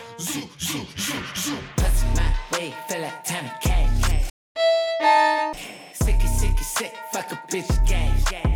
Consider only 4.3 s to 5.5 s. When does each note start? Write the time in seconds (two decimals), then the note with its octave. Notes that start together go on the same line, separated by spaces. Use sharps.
4.57 E5
5.00 D#4 A5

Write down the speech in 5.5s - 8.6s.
Sicky, sicky, sick, fuck a bitch, gang.